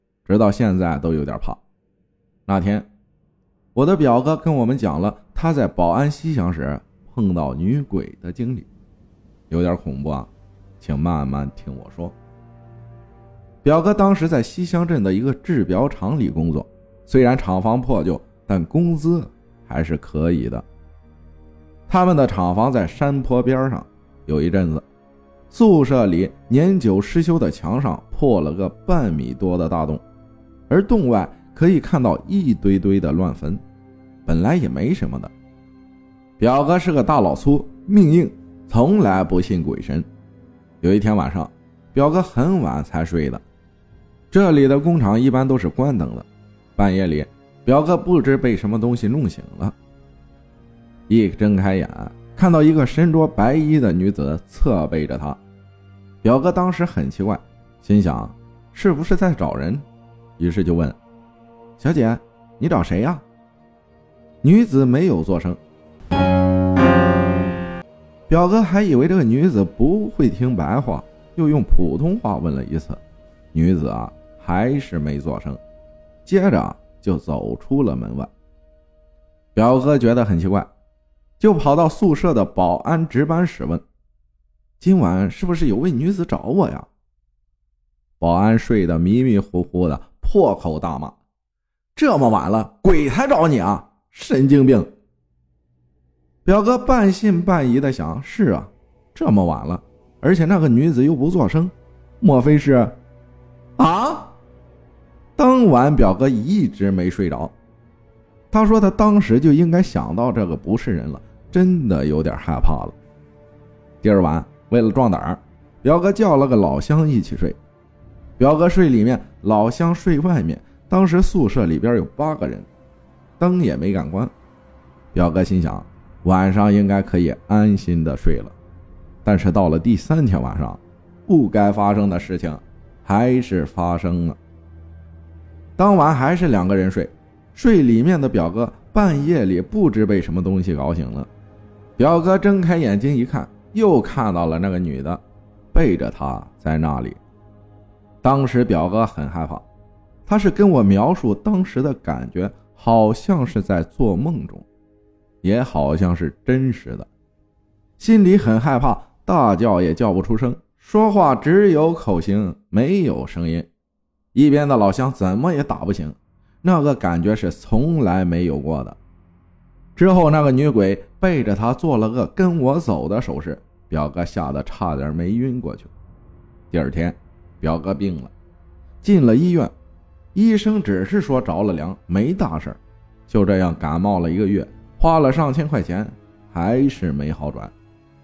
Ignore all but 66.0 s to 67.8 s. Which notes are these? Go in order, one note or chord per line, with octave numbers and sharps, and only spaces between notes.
F#2 C#4 G#5
C3 F3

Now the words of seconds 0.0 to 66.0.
直到现在都有点怕。那天，我的表哥跟我们讲了他在保安西乡时碰到女鬼的经历，有点恐怖啊，请慢慢听我说。表哥当时在西乡镇的一个制表厂里工作，虽然厂房破旧，但工资还是可以的。他们的厂房在山坡边上，有一阵子，宿舍里年久失修的墙上破了个半米多的大洞，而洞外可以看到一堆堆的乱坟。本来也没什么的。表哥是个大老粗，命硬，从来不信鬼神。有一天晚上，表哥很晚才睡的。这里的工厂一般都是关灯的。半夜里，表哥不知被什么东西弄醒了。一睁开眼，看到一个身着白衣的女子侧背着他。表哥当时很奇怪，心想是不是在找人，于是就问：“小姐，你找谁呀？”女子没有作声。